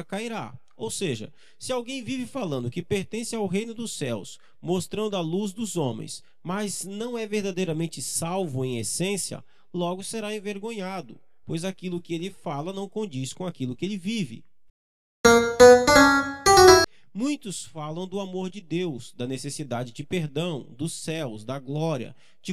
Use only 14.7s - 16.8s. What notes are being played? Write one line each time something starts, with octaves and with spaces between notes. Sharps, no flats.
A#3
B3
D4
C#4
G4
F#4
E4